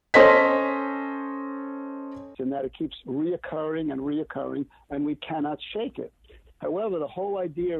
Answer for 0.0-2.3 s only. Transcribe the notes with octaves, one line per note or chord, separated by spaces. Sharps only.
C#4 A4 C5 D#5 B6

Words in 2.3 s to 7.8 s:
in that it keeps reoccurring and reoccurring, and we cannot shake it. However, the whole idea